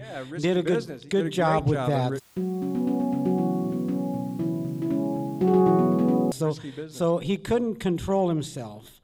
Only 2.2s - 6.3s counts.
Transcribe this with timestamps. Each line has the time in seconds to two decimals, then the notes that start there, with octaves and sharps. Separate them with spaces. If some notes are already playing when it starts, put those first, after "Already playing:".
2.36 F#3 G#3 F#4
2.62 C#3 C#4
2.75 B3
2.87 G#3 C#4
3.00 B3
3.12 C#3 C#4
3.25 F#3 F#4
3.38 E3 G#3 E4
3.64 B2
3.72 B3
3.88 F#3 C#4
4.14 B2
4.39 C#3 E3 E4
4.65 C#3
4.82 E4
4.90 G#3 C#4
5.16 C#3
5.41 F#3 F#4
5.47 G#4
5.54 F#3 F#4
5.66 B2 E3 E4
5.79 B3
5.92 G#3
5.99 B3
6.08 C#4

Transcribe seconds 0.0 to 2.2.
Yeah, risky did a good, business. Good did a job with job that.